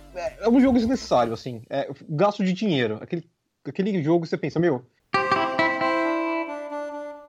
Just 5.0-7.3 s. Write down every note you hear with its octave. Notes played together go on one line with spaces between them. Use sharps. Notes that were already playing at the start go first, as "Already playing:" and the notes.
G4 C5
G4
C4 E4
E4 C5
E4 C5
D4
D4
D4
D4
D4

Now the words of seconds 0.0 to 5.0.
é um jogo desnecessário, assim. É gasto de dinheiro. Aquele, aquele jogo você pensa, meu,